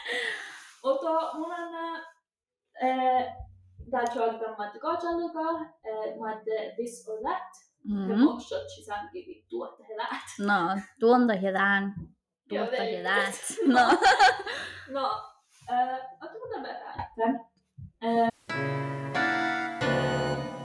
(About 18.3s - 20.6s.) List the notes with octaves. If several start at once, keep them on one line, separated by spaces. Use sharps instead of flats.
A#2 C#3 E4
A#3 D4 E4 D5 F5 F#5
D2 C#3 F3 A#3 B3 D4 D#4 F#6